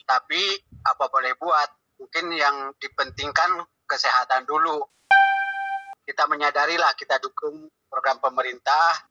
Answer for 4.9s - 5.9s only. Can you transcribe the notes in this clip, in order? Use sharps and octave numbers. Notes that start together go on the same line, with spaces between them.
G5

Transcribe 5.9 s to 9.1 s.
Kita menyadarilah kita dukung program pemerintah.